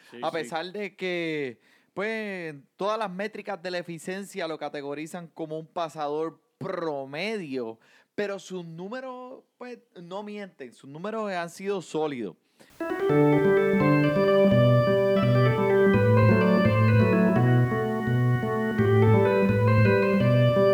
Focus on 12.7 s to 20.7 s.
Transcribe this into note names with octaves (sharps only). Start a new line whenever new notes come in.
E4
F#4
G4
D3 A4
G4
G3
A4
D3 C5
D5
G3
D5
B2 D5
G3
E5
B2 D5
G4
A4
G3
G4
A2 B4
C5
F#3 A3
D5
A2 C5
B4
F#3 A3
E4
B2 F#4
A3
B2
A3
A2 G4
A4
G3
B4
A2 B4
C5
G3 B4
C5
B2 D5
G3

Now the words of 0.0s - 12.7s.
Sí, a sí. pesar de que pues todas las métricas de la eficiencia lo categorizan como un pasador promedio, pero sus números pues no mienten, sus números han sido sólidos.